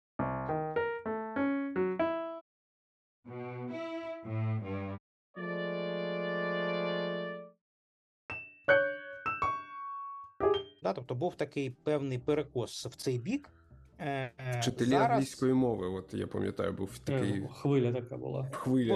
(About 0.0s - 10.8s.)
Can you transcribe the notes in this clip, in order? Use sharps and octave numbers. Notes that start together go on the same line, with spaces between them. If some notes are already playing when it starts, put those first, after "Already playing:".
C2
D#3
A#4
A3
C#4
F#3
E4
B2
E4
A2
G2
F3 G#3 A3 D5
E7
C#5 F#6 G6 C#7
E6 E7
C#6
G4 G#4
G7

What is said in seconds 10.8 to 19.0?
Да, Тобто був такий певний перекос в цей бік. Е, Вчителі зараз англійської мови, от я пам'ятаю, був такий Е, Хвиля така була. хвиля.